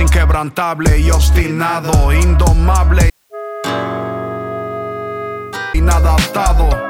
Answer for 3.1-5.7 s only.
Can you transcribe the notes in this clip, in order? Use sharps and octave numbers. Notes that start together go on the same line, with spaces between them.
G#4 E5
F#2 A#2 E4
G4 A#4 B4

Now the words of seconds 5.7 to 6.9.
inadaptado.